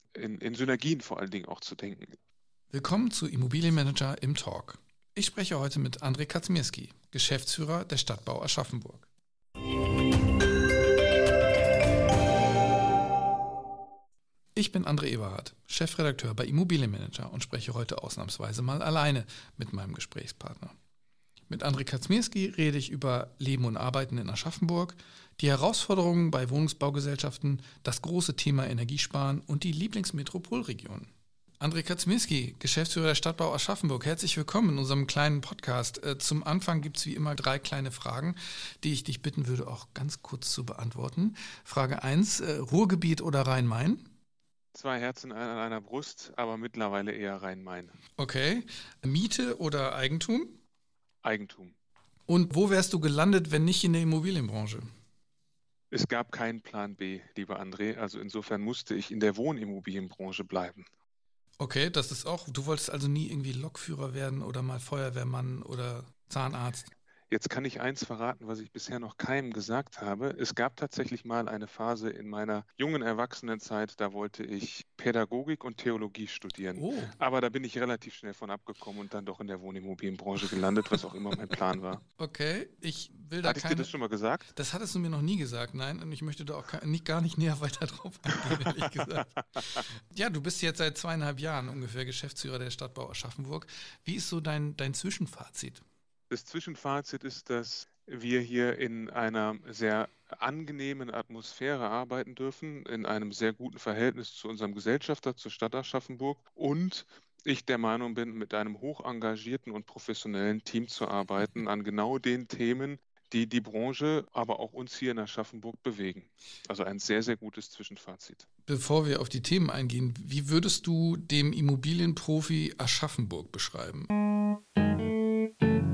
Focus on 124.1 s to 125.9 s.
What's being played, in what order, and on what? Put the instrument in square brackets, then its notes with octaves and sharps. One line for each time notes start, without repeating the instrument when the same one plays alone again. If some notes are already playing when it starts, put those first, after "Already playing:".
Already playing: [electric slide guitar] G#3
F#2 D#3 G#3
A3
F#2 C#3 E3 A3